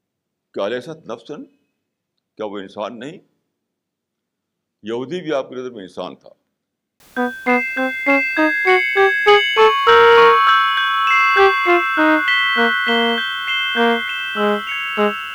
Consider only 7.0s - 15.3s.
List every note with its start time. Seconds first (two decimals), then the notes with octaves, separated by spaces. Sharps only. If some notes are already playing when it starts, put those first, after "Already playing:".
7.17 B3 G6
7.47 B3 C7 E7
7.77 C4 G6
8.07 C#4 C7 E7
8.37 D#4 G#6
8.67 F#4 C#7 F#7
8.97 G4 G#6
9.27 G#4 C#7 F#7
9.58 A4 C#6
9.87 A#4 E6 G6
10.18 C#6
10.47 E6 G6
10.77 G6
11.07 C7 E7
11.37 G4 G6
11.67 F4 C7 E7
11.97 D#4 F#6
12.28 B6 E7 G7
12.57 A#3 F#6
12.87 A#3 B6 E7 G7
13.18 G6
13.47 C7 E7 G7
13.77 A#3 G6
14.08 C7 E7 G7
14.37 G#3 E6
14.67 G#6 C#7 F7
14.98 G#3 E6